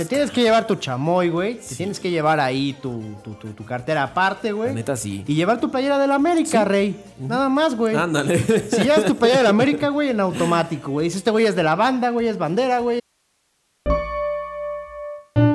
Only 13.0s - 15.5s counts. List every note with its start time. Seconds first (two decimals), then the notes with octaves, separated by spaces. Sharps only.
13.86 A1 D5 C#6
15.36 A#2 D4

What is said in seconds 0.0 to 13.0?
Te tienes que llevar tu chamoy, güey. Te tienes que llevar ahí tu, tu, tu- tu cartera aparte, güey. La neta, sí. Y llevar tu playera del América, rey. Nada más, güey. Ándale. Si llevas tu playera del América, güey, en automático, güey. Dices, este güey es de la banda, güey, es bandera, güey.